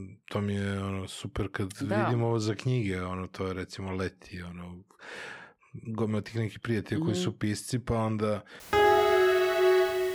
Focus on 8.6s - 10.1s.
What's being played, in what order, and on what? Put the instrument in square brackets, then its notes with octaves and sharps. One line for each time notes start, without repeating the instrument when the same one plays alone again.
[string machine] F#4 E5 [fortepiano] G#4